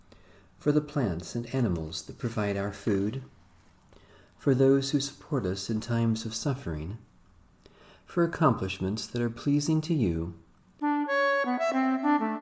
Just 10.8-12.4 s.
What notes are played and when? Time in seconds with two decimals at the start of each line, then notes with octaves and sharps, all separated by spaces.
10.81 D4
11.07 C#5
11.45 B3
11.59 E5
11.73 C4
12.03 D4
12.20 A3